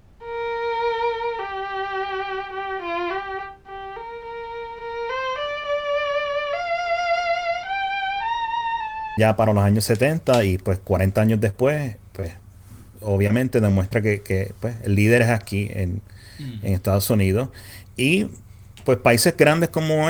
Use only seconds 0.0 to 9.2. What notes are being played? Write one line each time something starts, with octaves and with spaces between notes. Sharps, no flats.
A#4
G4
G4
F4
G4
G4
A#4
A#4
A#4
C5
D5
D5
F5
G5
A#5
A5